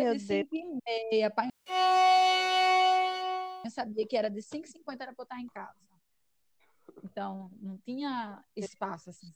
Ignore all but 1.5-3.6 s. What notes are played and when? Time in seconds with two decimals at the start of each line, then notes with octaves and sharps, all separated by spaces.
1.69 F#4 F#5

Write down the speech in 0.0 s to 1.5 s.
meu de Deus. 5 e meia, pai